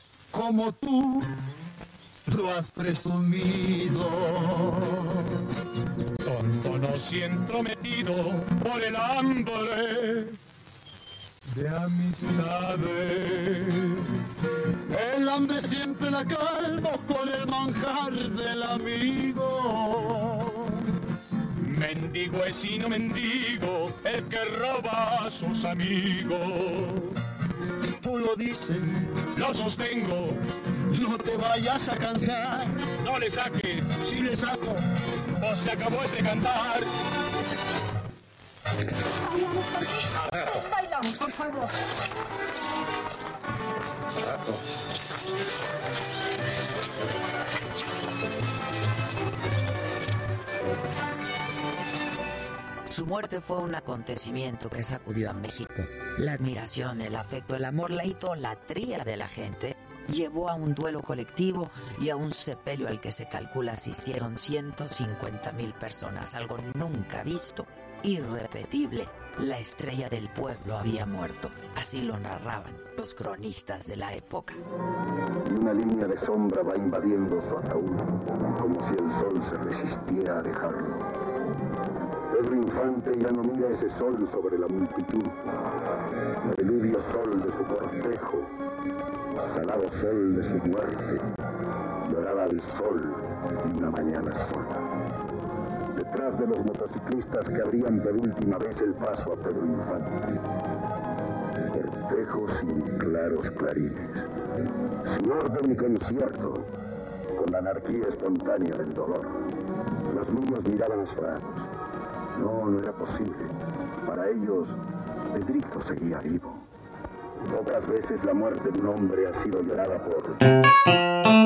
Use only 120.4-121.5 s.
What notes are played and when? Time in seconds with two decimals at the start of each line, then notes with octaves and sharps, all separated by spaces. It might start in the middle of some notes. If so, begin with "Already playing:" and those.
120.41 C3
120.64 C#5
120.87 F3
121.25 A3